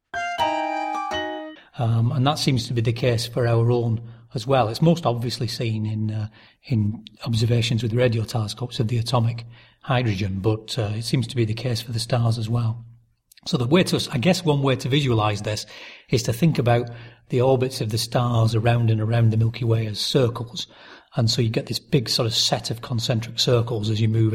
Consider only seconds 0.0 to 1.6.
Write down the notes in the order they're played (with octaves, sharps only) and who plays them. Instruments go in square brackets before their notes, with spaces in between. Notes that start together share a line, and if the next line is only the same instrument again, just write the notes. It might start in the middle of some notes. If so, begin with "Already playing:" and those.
[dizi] F5 [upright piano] G6
[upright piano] D#4 F#7 [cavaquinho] E4 A#5 [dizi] G5 [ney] G#5
[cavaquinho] D6
[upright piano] D#4 A#6 F#7 [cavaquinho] F#4